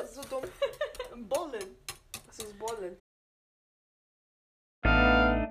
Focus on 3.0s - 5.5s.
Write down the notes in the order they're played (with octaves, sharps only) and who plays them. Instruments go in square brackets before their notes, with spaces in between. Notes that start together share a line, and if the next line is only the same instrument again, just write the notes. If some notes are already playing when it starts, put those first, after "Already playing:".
[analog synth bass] A1 [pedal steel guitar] A3 D4 D#4 [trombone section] B3 [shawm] F5